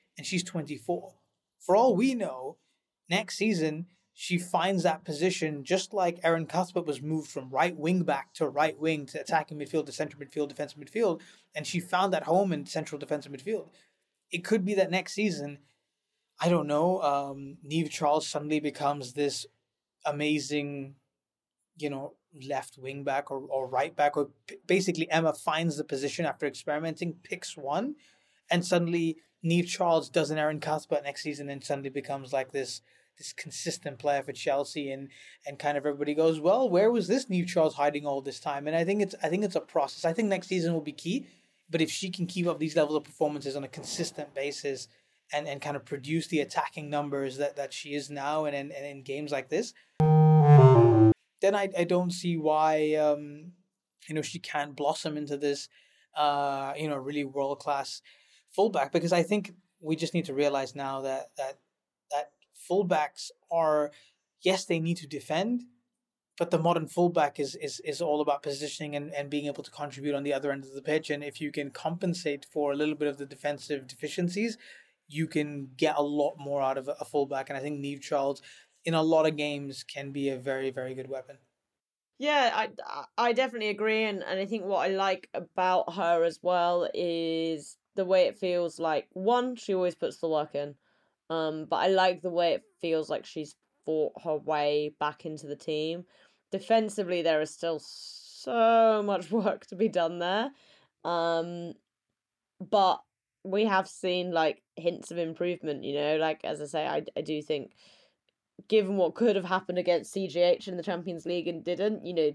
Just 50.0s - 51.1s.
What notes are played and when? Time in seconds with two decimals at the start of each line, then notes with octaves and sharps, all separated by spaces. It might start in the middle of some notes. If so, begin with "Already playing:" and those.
Already playing: D#3
50.42 D3
50.58 C3
50.75 A#2
50.92 A2